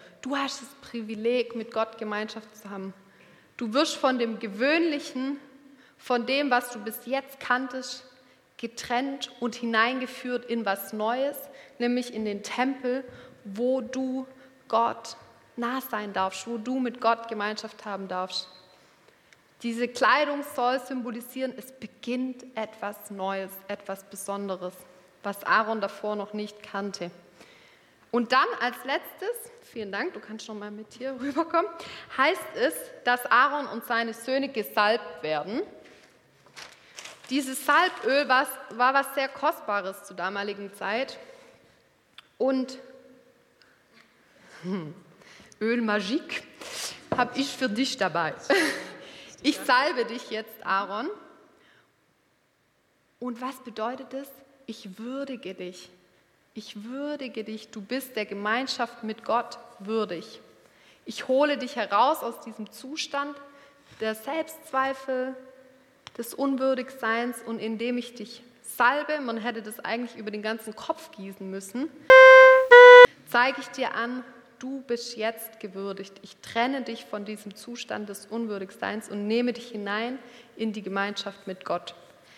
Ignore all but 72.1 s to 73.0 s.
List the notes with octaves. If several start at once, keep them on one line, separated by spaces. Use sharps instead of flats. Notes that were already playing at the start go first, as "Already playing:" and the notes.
Already playing: C5
B4